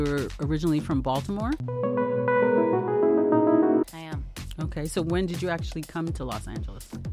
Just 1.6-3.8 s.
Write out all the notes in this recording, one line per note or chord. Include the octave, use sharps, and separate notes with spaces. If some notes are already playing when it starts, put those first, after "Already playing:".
Already playing: B2
B4
G#3 B3 C#5
B4
B2
B4
G#3 B3 A#4
E4
A#2 F#4
G#4
A#3 C#4 E4
D#4
A#2 D#4
E4
A#3 C#4 F#4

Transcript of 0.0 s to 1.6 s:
were originally from Baltimore.